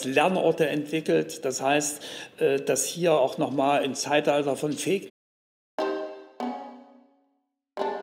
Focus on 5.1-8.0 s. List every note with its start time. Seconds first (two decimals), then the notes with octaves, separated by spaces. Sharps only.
5.78 D#4 G4 C5
6.40 B3 C#4
7.77 G3 G#3 D4